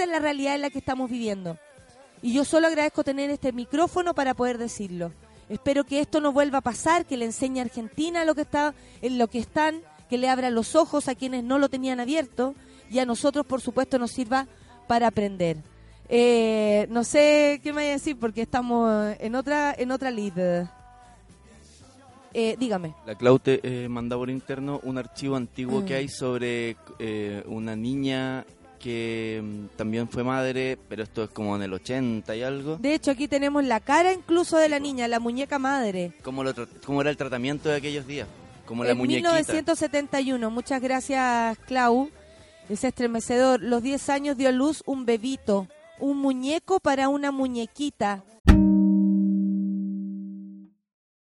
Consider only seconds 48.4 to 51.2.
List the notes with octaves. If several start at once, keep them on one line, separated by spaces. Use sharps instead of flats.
G3 D#4